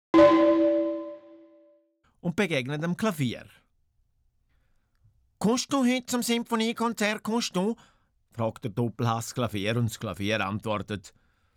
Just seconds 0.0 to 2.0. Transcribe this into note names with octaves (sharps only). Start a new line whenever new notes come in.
E4 D5